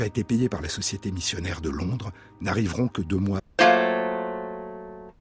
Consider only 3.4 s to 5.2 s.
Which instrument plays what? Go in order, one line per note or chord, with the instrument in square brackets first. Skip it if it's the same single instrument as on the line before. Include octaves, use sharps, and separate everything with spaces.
[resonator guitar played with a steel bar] F#3 A3 A#3 F4 C5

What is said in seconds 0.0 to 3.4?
a été payé par la Société missionnaire de Londres, n'arriveront que deux mois